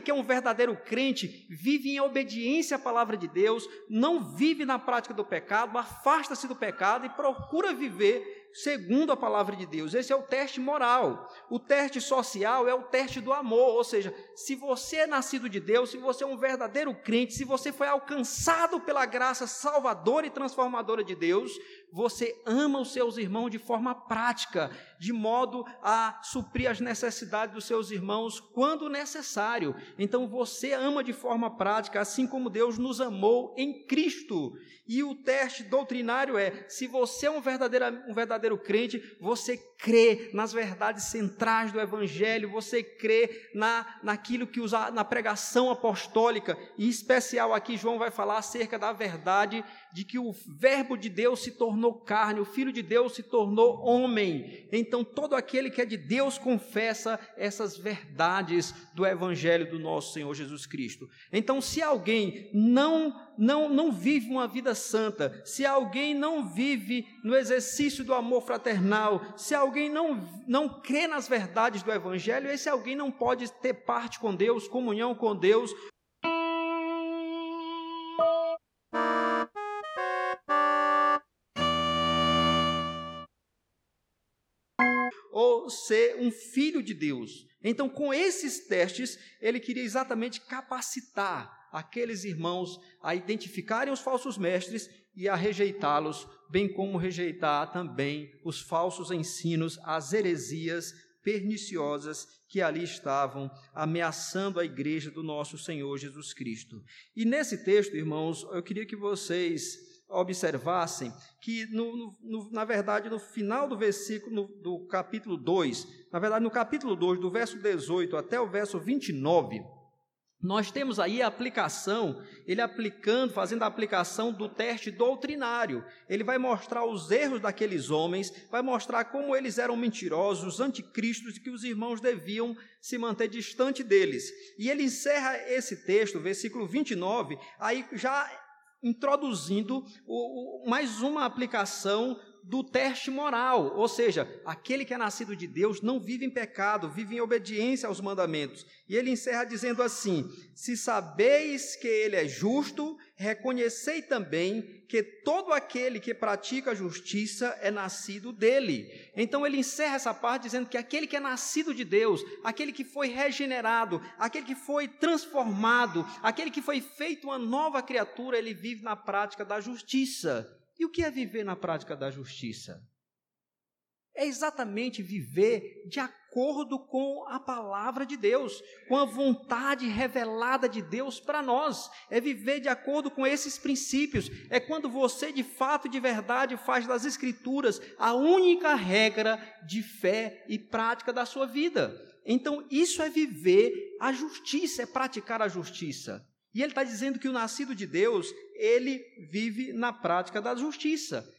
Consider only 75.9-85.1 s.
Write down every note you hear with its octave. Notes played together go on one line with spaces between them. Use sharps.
E4
E5 D#6
A#3 D#4 E4 D5
G#4
D#5
F#4 C5 C#5
D4 G4 C#5 D5
E2 D5
B3 C6 G#6 C7